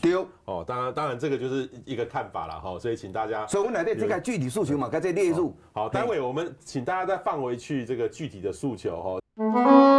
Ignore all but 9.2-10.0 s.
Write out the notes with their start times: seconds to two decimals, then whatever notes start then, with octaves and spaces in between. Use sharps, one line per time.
9.39 A3
9.53 B3
9.66 C#4